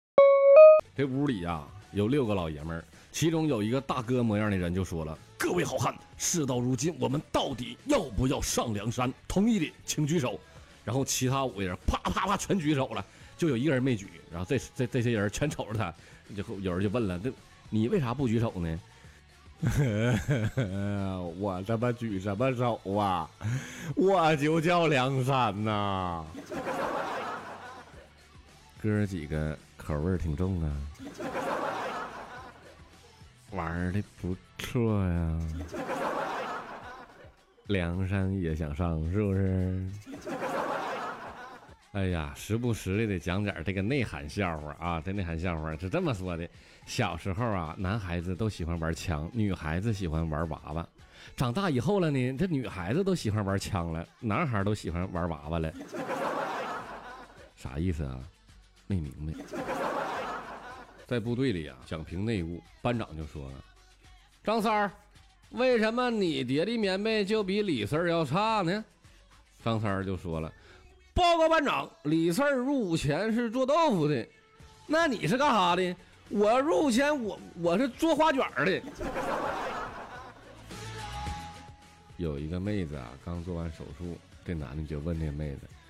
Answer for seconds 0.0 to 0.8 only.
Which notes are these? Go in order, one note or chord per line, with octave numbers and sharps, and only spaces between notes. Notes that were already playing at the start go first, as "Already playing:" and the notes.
C#5
D#5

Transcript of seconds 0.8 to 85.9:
这屋里呀有六个老爷们儿，其中有一个大哥模样的人就说了。各位好汉，事到如今，我们到底要不要上梁山？同意的请举手。然后其他五个人啪啪啪全举手了，就有一个人没举。然后这这这些人全瞅着他，就有人就问了：这你为啥不举手呢？我他妈举什么手啊？我就叫梁山呐。哥几个口味挺重啊。玩的不错呀，梁山也想上是不是？哎呀，时不时的得讲点这个内涵笑话啊！这内涵笑话是这么说的：小时候啊，男孩子都喜欢玩枪，女孩子喜欢玩娃娃；长大以后了呢，这女孩子都喜欢玩枪了，男孩都喜欢玩娃娃了。啥意思啊？没明白。在部队里啊，讲评内务，班长就说了：“张三儿，为什么你叠的棉被就比李四儿要差呢？”张三儿就说了：“报告班长，李四儿入伍前是做豆腐的，那你是干啥的？我入伍前我我是做花卷的。”有一个妹子啊，刚做完手术，这男的就问这妹子